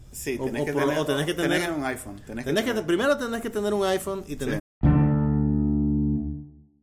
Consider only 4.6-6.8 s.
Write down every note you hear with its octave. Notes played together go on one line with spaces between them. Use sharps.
D2 D3 D4